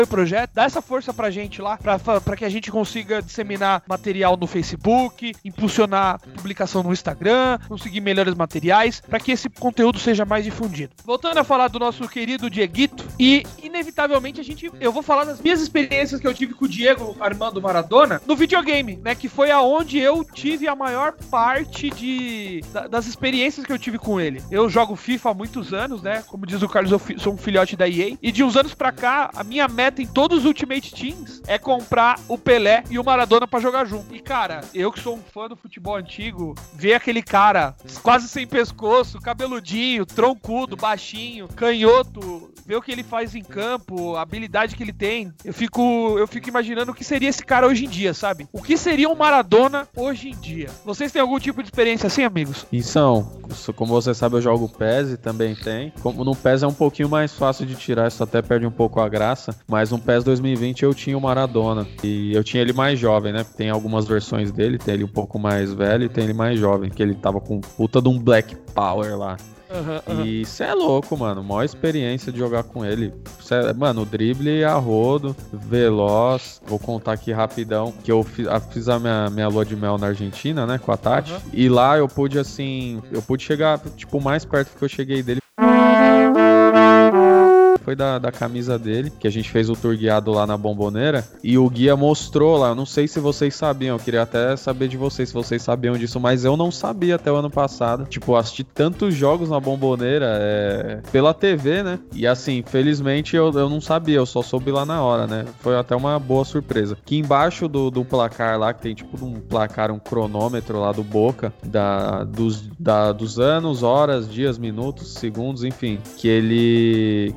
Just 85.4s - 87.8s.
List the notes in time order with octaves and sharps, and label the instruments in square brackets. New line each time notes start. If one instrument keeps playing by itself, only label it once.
[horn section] A3 [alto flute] B3
[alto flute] C4
[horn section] A3 [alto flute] E4
[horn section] A3 [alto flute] E4
[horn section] G3 [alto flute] F#4